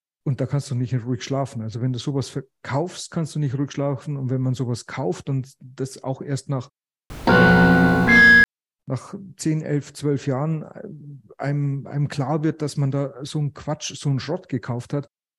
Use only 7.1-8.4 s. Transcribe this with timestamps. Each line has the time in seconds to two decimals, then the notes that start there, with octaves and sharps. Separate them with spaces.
7.27 B1 F2 A#5 F6 F#6
8.07 A#3 G#6 C7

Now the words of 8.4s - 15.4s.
nach 10, 11, 12 Jahren äh, einem, einem klar wird, dass man da so einen Quatsch, so einen Schrott gekauft hat,